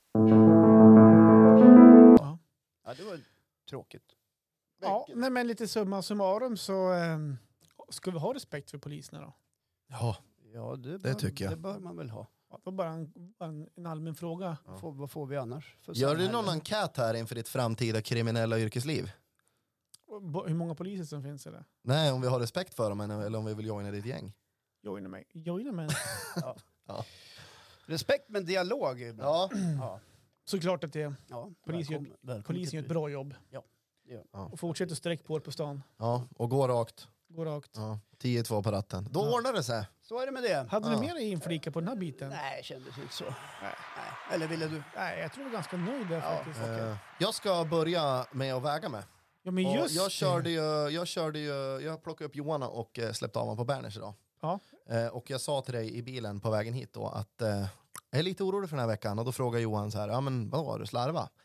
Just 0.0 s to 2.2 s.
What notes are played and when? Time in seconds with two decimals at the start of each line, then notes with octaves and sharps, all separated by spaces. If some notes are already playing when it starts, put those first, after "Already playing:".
0.15 A2
0.31 A2
0.47 E3
0.63 A3
0.80 A2
0.96 A2
1.12 E3
1.28 A3
1.45 C5
1.61 B3
1.76 E4
1.93 A4